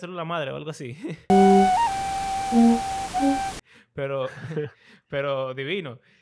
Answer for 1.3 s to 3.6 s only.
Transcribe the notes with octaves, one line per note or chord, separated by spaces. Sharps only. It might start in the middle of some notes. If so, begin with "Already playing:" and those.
Already playing: G3 F#5
A#5
G5
A#3
F#5
C#4 G5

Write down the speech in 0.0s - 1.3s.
célula madre o algo así,